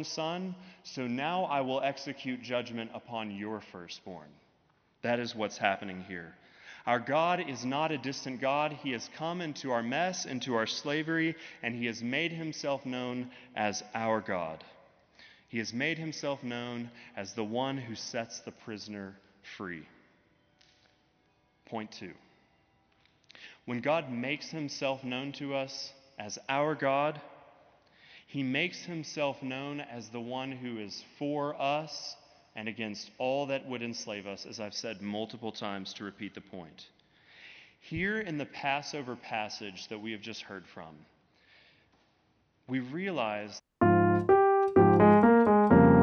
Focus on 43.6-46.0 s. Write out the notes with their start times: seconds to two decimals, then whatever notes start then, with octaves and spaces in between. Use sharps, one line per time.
43.81 G#2 F3 F4
44.29 G4
44.76 G#2 F3 G4
45.00 G#3
45.23 A#3
45.46 G#3
45.70 F2 C#3 G3 A#3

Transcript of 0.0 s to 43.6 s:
son, so now I will execute judgment upon your firstborn. That is what's happening here. Our God is not a distant God. He has come into our mess, into our slavery, and He has made Himself known as our God. He has made Himself known as the one who sets the prisoner free. Point two. When God makes himself known to us as our God, he makes himself known as the one who is for us and against all that would enslave us, as I've said multiple times to repeat the point. Here in the Passover passage that we have just heard from, we realize